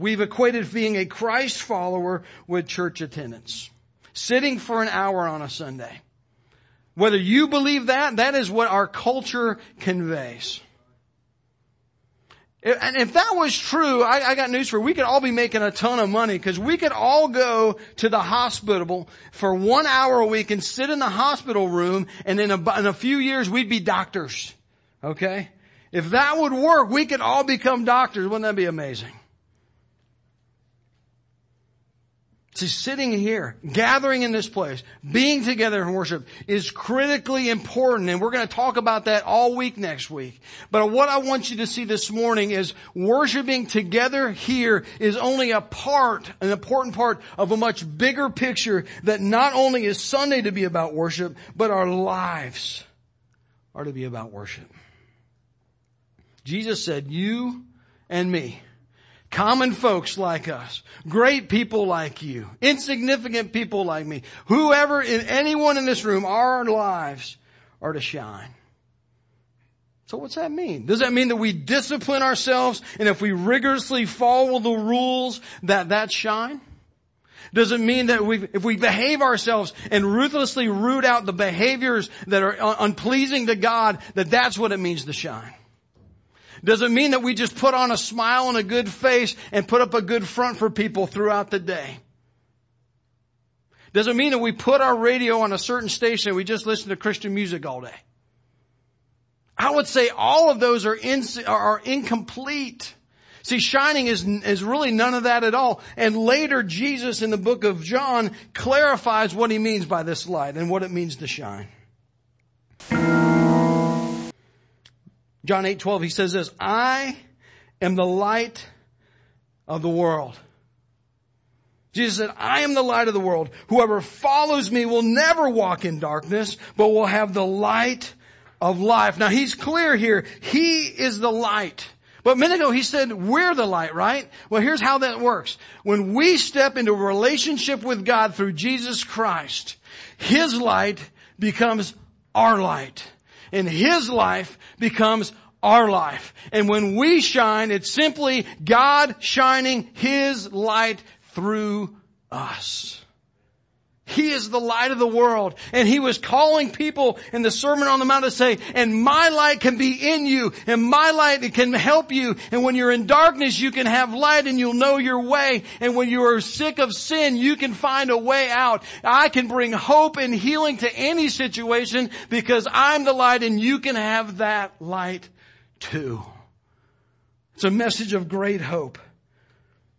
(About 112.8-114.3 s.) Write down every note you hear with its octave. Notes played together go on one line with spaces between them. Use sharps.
D#3 E3 A#3 B3 F6